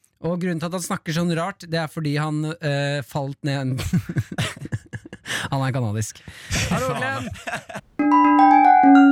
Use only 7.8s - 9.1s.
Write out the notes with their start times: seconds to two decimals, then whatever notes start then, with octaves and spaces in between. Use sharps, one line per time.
7.99 D4
8.12 B5
8.24 D4
8.39 G5
8.51 G#5
8.65 F#5
8.83 C#4
8.95 F6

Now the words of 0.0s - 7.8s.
Og grunnen til at han snakker sånn rart, det er fordi han eh, falt ned en Han er kanadisk. Hallo, Glenn!